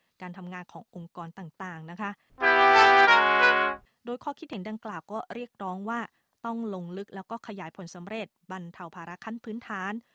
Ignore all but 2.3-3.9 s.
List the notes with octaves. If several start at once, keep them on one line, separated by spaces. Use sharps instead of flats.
B3 E4 G4
A4
G#3 C#4 F#4 A#4
B4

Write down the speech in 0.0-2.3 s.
การทำงานขององค์กรต่างๆนะคะ